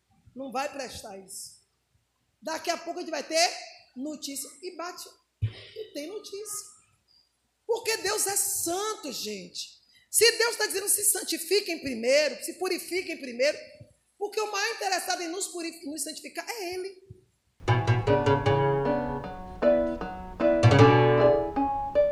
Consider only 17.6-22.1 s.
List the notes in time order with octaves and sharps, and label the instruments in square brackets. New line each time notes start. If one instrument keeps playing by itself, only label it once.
[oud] B2 [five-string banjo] E3
[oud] B2
[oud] C#3 [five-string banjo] B3 D4
[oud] C#3
[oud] C#3 [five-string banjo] E3
[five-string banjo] B3 D4
F#3
B3 E4 B4 D5
F#3
B3 E4 B4 D5
[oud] B2
C#3
[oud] B2 D3 [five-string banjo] C#4
[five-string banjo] E4 G#4 D5
C#4
D5